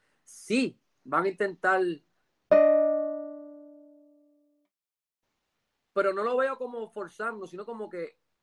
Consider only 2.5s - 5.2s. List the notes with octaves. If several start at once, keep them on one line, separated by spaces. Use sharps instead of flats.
D4 D#5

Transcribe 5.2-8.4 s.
pero no lo veo como forzando, sino como que